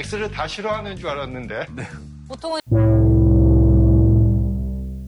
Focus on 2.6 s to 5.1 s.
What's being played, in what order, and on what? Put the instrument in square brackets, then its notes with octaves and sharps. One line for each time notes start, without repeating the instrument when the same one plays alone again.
[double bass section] C2 [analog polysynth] A2